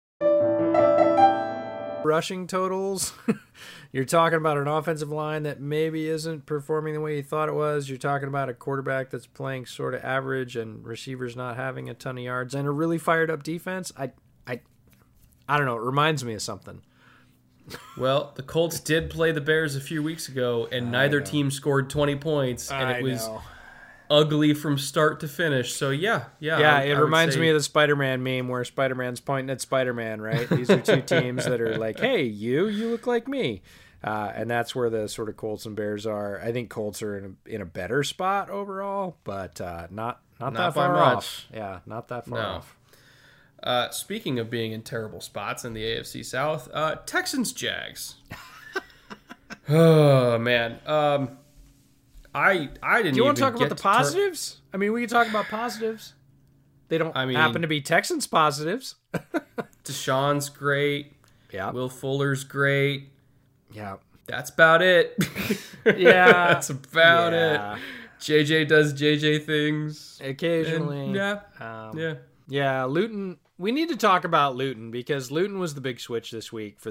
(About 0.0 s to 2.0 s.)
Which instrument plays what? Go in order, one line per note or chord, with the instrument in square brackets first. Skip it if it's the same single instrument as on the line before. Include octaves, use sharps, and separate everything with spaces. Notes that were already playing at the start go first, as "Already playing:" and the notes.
[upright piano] E3 D5
A2
E3
E5
A2 D5
E3 E5
A2 G5